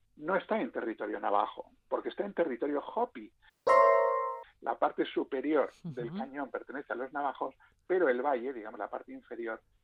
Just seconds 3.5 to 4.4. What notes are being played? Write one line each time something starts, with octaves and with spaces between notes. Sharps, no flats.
A#4 C5 C#5 E5 A#5 C6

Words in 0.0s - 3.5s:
no está en territorio navajo, porque está en territorio Hopi.